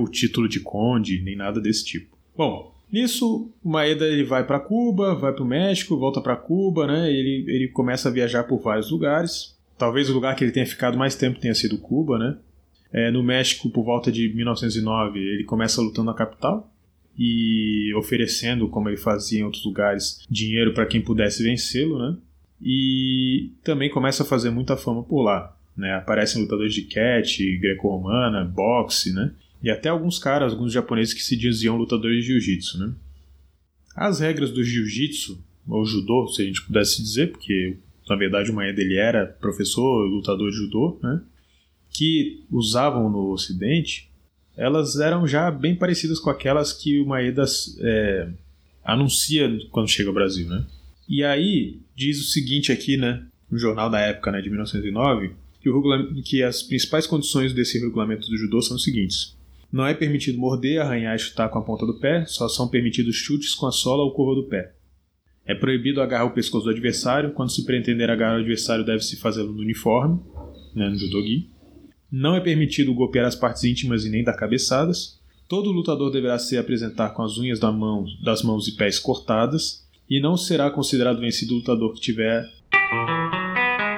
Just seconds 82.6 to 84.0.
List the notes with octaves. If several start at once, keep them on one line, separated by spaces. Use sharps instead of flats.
G4
A#2
E3
F#3
B3
G#3